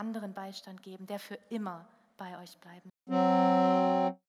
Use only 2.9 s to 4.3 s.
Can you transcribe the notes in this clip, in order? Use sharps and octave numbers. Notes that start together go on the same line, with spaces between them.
F#3 C4